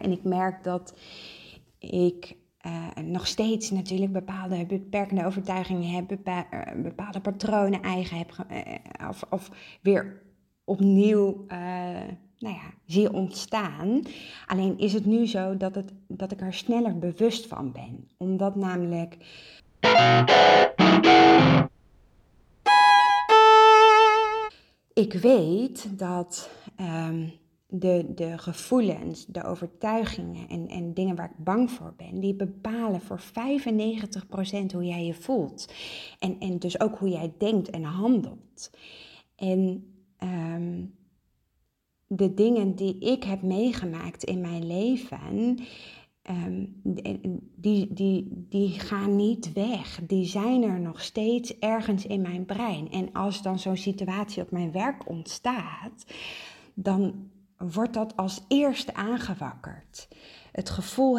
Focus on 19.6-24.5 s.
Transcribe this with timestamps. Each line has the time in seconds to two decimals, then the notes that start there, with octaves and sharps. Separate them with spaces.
19.84 A3 B4 A#5
19.95 B2 F5
20.28 G#4 B4 C5 D5 E5 F#5
20.79 F#3 A3 D#4 E4
21.04 E4 G#4 A#4 E5 F#5
21.38 F2 C3 D#3 C4
22.66 G#5 B5
23.29 A4